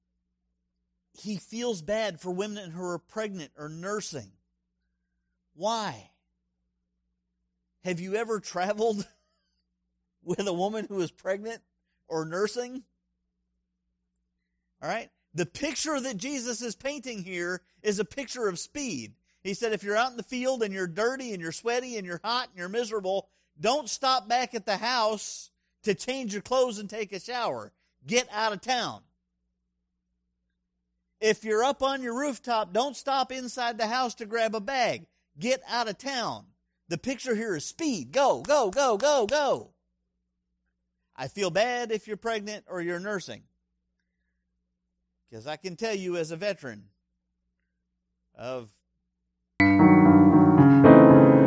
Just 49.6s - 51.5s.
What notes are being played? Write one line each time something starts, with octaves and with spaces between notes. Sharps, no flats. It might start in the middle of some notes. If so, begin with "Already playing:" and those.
Already playing: G2 B6 C#7
D#3 F#3
G2
D#3 F#3
C#3
E3 A3 C4 D#4
C#3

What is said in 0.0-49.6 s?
he feels bad for women who are pregnant or nursing. Why? Have you ever traveled with a woman who is pregnant or nursing? All right. The picture that Jesus is painting here is a picture of speed. He said, if you're out in the field and you're dirty and you're sweaty and you're hot and you're miserable, don't stop back at the house to change your clothes and take a shower. Get out of town. If you're up on your rooftop, don't stop inside the house to grab a bag. Get out of town. The picture here is speed. Go, go, go, go, go. I feel bad if you're pregnant or you're nursing. Because I can tell you as a veteran of